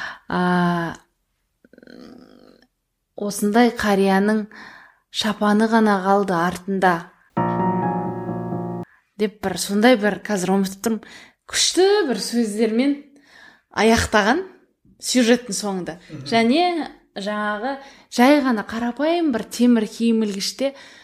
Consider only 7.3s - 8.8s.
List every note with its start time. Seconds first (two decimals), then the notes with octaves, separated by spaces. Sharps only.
7.37 A#1 A#5
7.59 F#3 A#5
7.82 A#1 G#5
8.06 A#1
8.28 A#1
8.52 A#1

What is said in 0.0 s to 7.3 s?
А, осындай қарияның шапаны ғана қалды артында